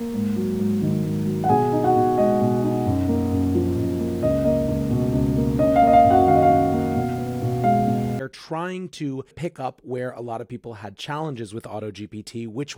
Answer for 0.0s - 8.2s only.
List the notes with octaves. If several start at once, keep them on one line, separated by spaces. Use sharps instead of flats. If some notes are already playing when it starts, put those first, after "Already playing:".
Already playing: A#3
G#2
F#3
G#2
D#3
G#2
F#3
F#5
B2 G#4 G#5
D#4
F#4 F#5
B2
G#3 D#5
B2
D#4
F#2
A#3
F#2
F3
F#2
A#3
C#2 D#5
A#3 D#5
C#2
B2
C#2
A#3
C#4 D#5
F5
A#3
D#5
F5
F#2
F#4 F#5
D#3 F5
D#5
F5
C#4
A#3
B2
B3
B2
G#3 F5
B2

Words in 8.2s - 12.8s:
are trying to pick up where a lot of people had challenges with AutoGPT, which